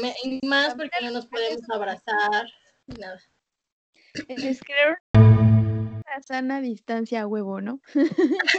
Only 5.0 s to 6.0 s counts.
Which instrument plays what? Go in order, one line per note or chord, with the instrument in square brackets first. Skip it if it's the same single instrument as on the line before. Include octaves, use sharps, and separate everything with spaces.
[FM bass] A2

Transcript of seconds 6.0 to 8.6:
una sana distancia a huevo, ¿no?